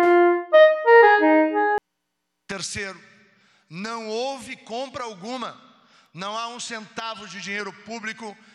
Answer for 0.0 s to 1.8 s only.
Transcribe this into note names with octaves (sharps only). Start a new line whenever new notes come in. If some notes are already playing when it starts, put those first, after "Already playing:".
Already playing: F4
D#5
A#4
G#4
D#4
G#4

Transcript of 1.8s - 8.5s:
Terceiro, não houve compra alguma. Não há um centavo de dinheiro público